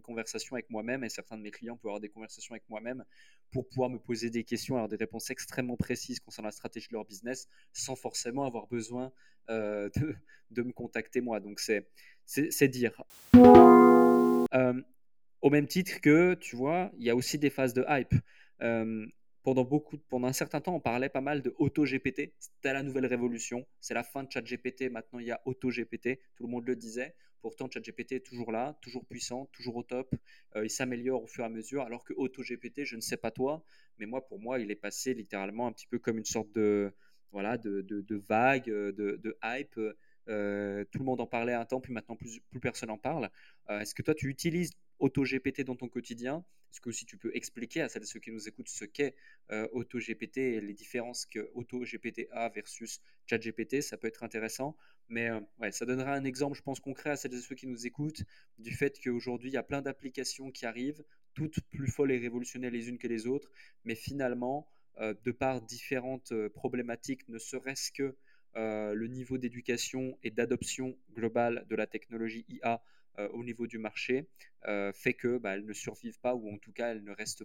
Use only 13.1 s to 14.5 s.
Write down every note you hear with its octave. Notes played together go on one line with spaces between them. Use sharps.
B3
G#4
F4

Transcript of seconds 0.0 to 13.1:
conversation avec moi-même et certains de mes clients peuvent avoir des conversations avec moi-même pour pouvoir me poser des questions, avoir des réponses extrêmement précises concernant la stratégie de leur business sans forcément avoir besoin euh, de, de, me contacter moi. Donc, c'est, c'est, dire.